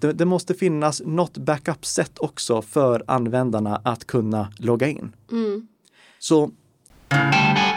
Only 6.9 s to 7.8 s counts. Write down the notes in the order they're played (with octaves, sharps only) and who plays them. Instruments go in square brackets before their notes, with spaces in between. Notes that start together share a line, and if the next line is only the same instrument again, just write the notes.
[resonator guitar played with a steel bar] A2 C#3
[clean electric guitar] D2 G5 A5 [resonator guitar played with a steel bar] G3
[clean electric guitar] A4 F#5 G#5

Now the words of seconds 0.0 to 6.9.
Det, det måste finnas något backup-sätt också för användarna att kunna logga in. Mm. Så